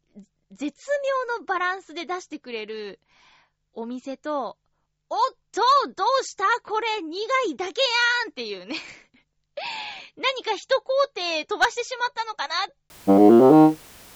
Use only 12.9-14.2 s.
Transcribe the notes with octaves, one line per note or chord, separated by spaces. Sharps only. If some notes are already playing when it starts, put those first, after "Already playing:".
G2
G#2
A#2
C3
D#3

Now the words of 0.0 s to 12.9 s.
絶妙のバランスで出してくれるお店と、おっとどうしたこれ苦いだけやんっていうね何か一工程飛ばしてしまったのかなっ